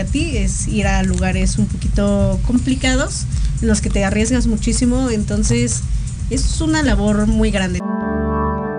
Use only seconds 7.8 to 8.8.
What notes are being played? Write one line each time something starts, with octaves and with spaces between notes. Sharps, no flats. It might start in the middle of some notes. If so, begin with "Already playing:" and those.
Already playing: G3 A3
D2 D3
D3